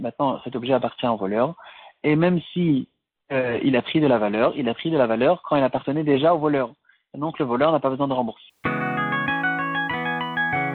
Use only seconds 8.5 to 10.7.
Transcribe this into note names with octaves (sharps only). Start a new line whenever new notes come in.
C#3 E3 G#3 B3 F#4
F#4
G#4
C#5
E3 C#4 G#5
F#5
C#5
G#5
E3 B3 B5
G#5
B5
G#5
C#3 E3 C#4 F#5